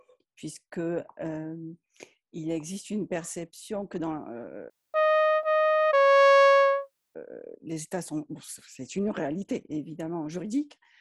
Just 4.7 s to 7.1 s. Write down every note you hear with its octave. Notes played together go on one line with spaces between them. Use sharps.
D#5
D#5
C#5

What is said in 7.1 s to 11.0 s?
les États sont, c'est une réalité évidemment juridique,